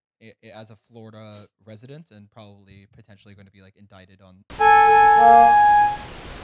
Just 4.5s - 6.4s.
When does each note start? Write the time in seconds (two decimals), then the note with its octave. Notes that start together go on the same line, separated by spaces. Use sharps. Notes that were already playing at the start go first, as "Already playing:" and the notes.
4.60 A4 G#5
4.88 A4
5.17 A#3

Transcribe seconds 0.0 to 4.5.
i- i- as a Florida resident and probably potentially going to be like indicted on